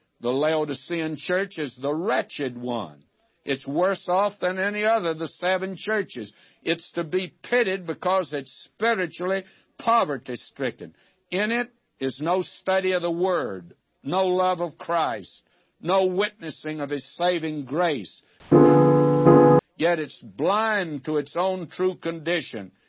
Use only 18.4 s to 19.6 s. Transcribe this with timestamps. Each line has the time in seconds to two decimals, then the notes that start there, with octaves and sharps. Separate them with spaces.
18.51 D3 F3 B3 F4 G#4
19.25 D3 F3 B3 F4 G#4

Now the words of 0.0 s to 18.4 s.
the Laodicean church is the wretched one. It's worse off than any other of the seven churches. It's to be pitied because it's spiritually poverty stricken. In it is no study of the Word, no love of Christ, no witnessing of His saving grace.